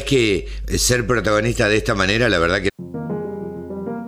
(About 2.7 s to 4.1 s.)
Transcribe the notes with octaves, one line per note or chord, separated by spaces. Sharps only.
F2
D#3 A#3
F2 G#3
G3
F2
F2
G3
A#3